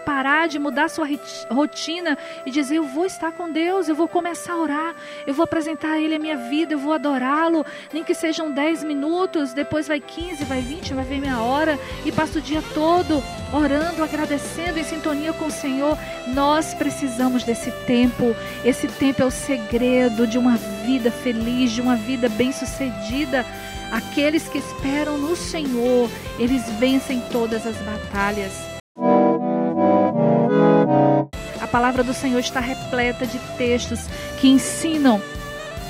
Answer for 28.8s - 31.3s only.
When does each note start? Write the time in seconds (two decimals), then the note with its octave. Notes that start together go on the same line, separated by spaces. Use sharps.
28.98 D#3 G3 B3 E4
29.35 E3 G3 B3
29.71 G#2 G3 B3 E4
30.09 C#3 E3 G3 A#3
30.46 E3 G#3 C#4 G#4 B4
30.83 C#3 G3 B3 D#4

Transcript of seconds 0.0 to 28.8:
parar, de mudar sua rotina e dizer: Eu vou estar com Deus, eu vou começar a orar, eu vou apresentar a Ele a minha vida, eu vou adorá-lo, nem que sejam 10 minutos, depois vai 15, vai 20, vai ver meia hora e passa o dia todo orando, agradecendo, em sintonia com o Senhor. Nós precisamos desse tempo. Esse tempo é o segredo de uma vida feliz, de uma vida bem-sucedida. Aqueles que esperam no Senhor, eles vencem todas as batalhas.